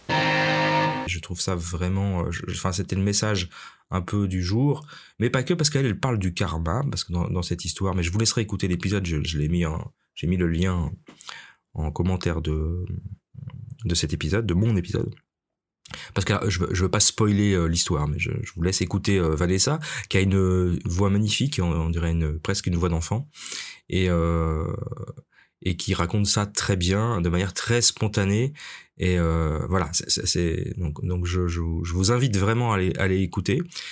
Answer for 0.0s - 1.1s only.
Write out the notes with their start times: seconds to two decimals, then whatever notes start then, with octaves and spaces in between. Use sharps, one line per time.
0.10 D#3 C4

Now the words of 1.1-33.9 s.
je trouve ça vraiment, euh, enfin, c'était le message un peu du jour, mais pas que parce qu'elle, elle parle du karma, parce que dans, cette histoire, mais je vous laisserai écouter l'épisode, je, l'ai mis j'ai mis le lien en commentaire de, de cet épisode, de mon épisode. Parce que je, veux, veux pas spoiler euh, l'histoire, mais je, vous laisse écouter euh, Vanessa, qui a une voix magnifique, on, dirait une, presque une voix d'enfant, et, et qui raconte ça très bien, de manière très spontanée. Et euh, voilà, c'est donc donc je, je, vous invite vraiment à aller, à aller écouter.